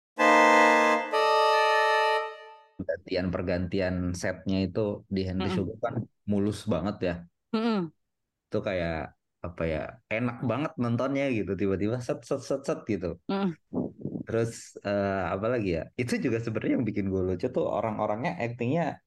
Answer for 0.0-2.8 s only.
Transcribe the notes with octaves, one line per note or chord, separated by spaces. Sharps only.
A#3 D#4 B4 C5 G#5 A5
A4 D5 D#5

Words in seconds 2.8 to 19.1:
pergantian-pergantian setnya itu di Henry mm -mm. Sugar kan mulus banget ya. Mm -mm. Itu kayak apa ya enak banget nontonnya gitu tiba-tiba set set set set gitu. Mm. terus uh, apa lagi ya itu juga sebenarnya yang bikin gue lucu tuh orang-orangnya actingnya